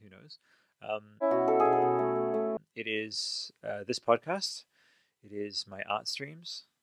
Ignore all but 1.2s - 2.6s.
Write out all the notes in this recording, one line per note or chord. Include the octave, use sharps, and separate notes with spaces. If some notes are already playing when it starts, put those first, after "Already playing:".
Already playing: C#4 E4
B2 F#4
B2 A4
G#4
B2
A4
B2
A3
A3
A3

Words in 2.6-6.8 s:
it is uh, this podcast. It is my art streams,